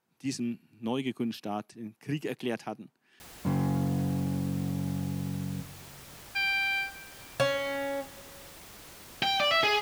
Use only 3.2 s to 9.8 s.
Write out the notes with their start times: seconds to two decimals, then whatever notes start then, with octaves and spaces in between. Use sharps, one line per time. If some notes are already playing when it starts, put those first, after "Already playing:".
3.45 F#2 C#3
6.35 G5
7.40 C#4
9.23 G5
9.40 D5
9.51 E5
9.63 G#4